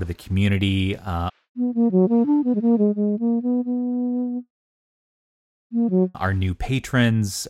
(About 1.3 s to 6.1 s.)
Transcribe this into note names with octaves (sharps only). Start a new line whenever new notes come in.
B3
A#3
F#3
A#3
D4
B3
G#3
A#3
G#3
G#3
A#3
B3
B3
A#3
F#3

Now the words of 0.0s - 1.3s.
of the community, uh,